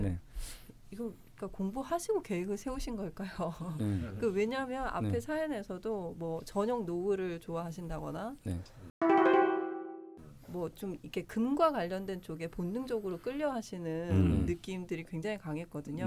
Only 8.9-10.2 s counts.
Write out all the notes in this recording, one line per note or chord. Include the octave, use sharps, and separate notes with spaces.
E4
G4
F#4
C5
G4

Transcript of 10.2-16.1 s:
뭐 좀 이렇게 금과 관련된 쪽에 본능적으로 끌려 하시는 음. 느낌들이 굉장히 강했거든요.